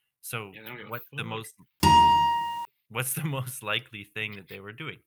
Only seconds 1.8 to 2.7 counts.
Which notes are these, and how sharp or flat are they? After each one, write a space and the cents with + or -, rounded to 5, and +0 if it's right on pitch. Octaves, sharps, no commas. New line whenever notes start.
A#5 +15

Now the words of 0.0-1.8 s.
So Yeah, they don't give a what's the most